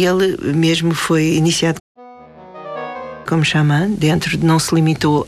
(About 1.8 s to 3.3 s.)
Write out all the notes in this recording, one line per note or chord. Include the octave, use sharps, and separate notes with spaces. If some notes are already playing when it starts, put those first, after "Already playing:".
B3
D#2
F#3
D#3 D#5
D5
B3 C#5
D#2 C5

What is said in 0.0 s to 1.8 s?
ele mesmo foi iniciado